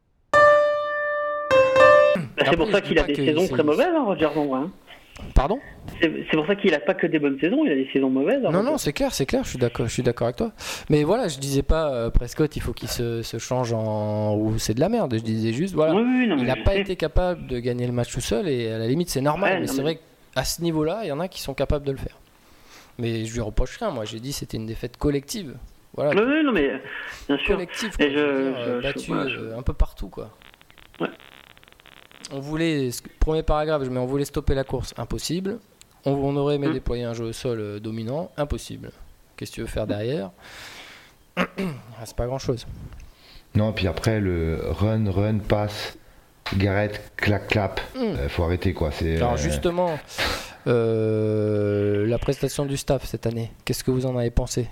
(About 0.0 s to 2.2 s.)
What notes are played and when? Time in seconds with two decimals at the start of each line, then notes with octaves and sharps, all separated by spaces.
0.34 D5
1.51 C5
1.76 C5
1.80 D5